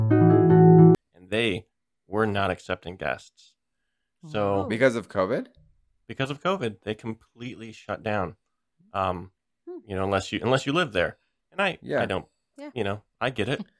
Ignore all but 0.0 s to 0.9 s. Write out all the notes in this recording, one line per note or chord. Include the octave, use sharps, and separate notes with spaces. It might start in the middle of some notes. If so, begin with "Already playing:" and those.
Already playing: A2
D#4 F#4
E3
E4 G#4
A2 F#4 A4
E3